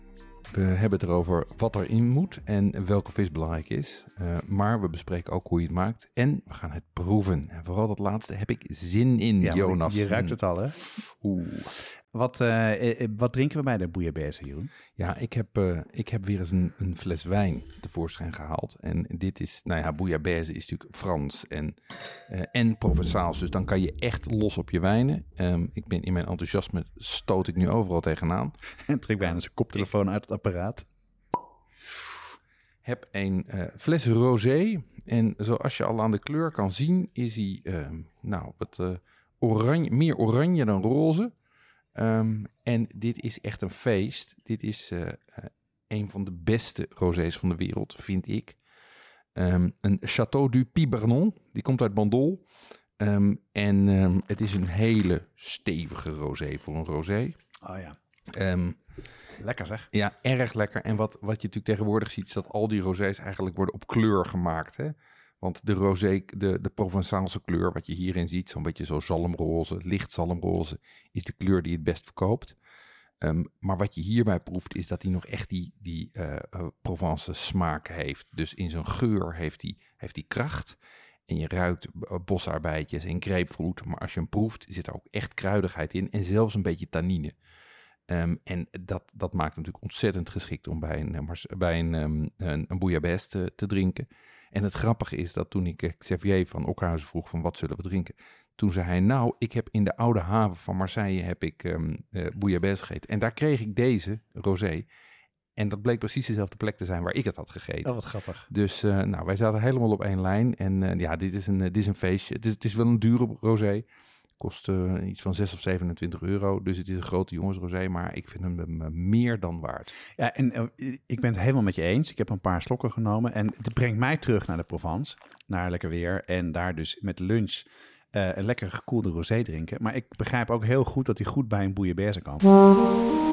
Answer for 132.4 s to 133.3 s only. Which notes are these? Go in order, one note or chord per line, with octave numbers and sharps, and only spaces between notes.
G3
A#3
D#4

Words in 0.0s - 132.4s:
We hebben het erover wat erin moet en welke vis belangrijk is. Eh, maar we bespreken ook hoe je het maakt en we gaan het proeven. En vooral dat laatste heb ik zin in, Ja, Jonas. Je ruikt het al, hè? Oeh. Wat, eh, eh, wat drinken we bij de bouillabaisse, Jeroen? Ja, ik heb, eh, ik heb weer eens een, een fles wijn tevoorschijn gehaald. En dit is, nou ja, bouillabaisse is natuurlijk Frans en, eh en Provençaals. Dus dan kan je echt los op je wijnen. Ehm, ik ben in mijn enthousiasme stoot ik nu overal tegenaan. En trek bijna zijn koptelefoon uit het apparaat. Heb een fles rosé. En zoals je al aan de kleur kan zien, is hij ehm, nou, wat oranje, meer oranje dan roze. Ehm, en dit is echt een feest. Dit is eh, eh, een van de beste rosés van de wereld, vind ik. Ehm, een Château du Pibernon. Die komt uit Bandol. Ehm, en het is een hele stevige rosé voor een rosé. Oh ja, lekker zeg. ja, erg lekker. En wat, wat je natuurlijk tegenwoordig ziet, is dat al die rosés eigenlijk worden op kleur gemaakt. Hè? Want de rosé, de, de Provençaalse kleur, wat je hierin ziet, zo'n beetje zo zalmroze, licht zalmroze, is de kleur die het best verkoopt. Ehm, maar wat je hierbij proeft, is dat hij nog echt die, die eh, Provence smaak heeft. Dus in zijn geur heeft hij, heeft hij kracht. En je ruikt eh, bosarbeidjes en grapefruit. Maar als je hem proeft, zit er ook echt kruidigheid in. En zelfs een beetje tannine. Ehm, en dat, dat maakt natuurlijk ontzettend geschikt om bij een, eh, bij een, ehm, een, een bouillabaisse te, te drinken. En het grappige is dat toen ik eh, Xavier van Okhuizen vroeg van wat zullen we drinken. Toen zei hij nou, ik heb in de oude haven van Marseille heb ik ehm eh, bouillabaisse gegeten. En daar kreeg ik deze, rosé. En dat bleek precies dezelfde plek te zijn waar ik het had gegeten. Oh, wat grappig. Dus nou, wij zaten helemaal op één lijn. En ja, dit is, een, dit is een feestje. Het is, het is wel een dure rosé. Kost iets van 6 of 27 euro. Dus het is een grote jongensrosé. Maar ik vind hem meer dan waard. Ja, en eh, ik ben het helemaal met je eens. Ik heb een paar slokken genomen en het brengt mij terug naar de Provence, naar lekker weer. En daar dus met lunch eh, een lekker gekoelde rosé drinken. Maar ik begrijp ook heel goed dat hij goed bij een bouillabaisse kan.